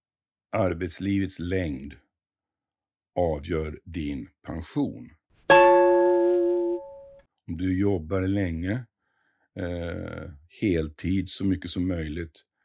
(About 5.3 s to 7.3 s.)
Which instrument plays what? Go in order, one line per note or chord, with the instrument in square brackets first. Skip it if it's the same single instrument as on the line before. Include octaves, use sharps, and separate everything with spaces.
[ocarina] F4 [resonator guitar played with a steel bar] C#5 A5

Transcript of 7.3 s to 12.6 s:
Om du jobbar länge, eh, heltid så mycket som möjligt,